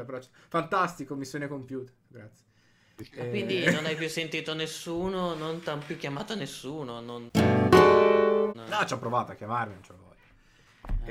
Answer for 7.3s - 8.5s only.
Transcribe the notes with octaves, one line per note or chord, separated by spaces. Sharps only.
G2 B2 A3
G#3 F#4 G4 A4 D5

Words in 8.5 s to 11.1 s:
No, ci ho provato a chiamarmi, non ce la voglio. Ah.